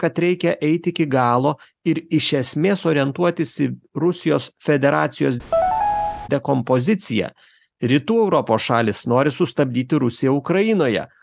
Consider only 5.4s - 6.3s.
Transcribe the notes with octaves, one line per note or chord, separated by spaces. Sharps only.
E5
F#5
A5
G#5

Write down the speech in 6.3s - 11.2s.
dekompoziciją rytų europos šalys nori sustabdyti rusiją ukrainoje